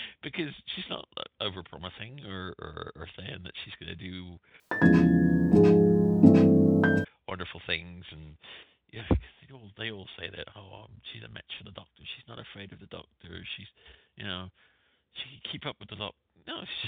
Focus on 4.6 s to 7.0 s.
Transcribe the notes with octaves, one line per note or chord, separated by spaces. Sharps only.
A6
E2 C#3 F3 G#3 B3 G#6
G#2 F3 G#3
G2 E3 A3 C4
G6